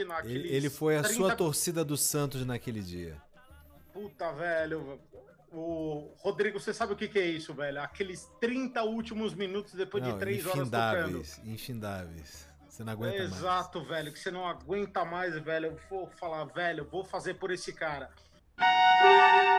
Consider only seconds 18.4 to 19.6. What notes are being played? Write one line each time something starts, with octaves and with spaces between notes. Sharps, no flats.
F#5 A#5
G4 A5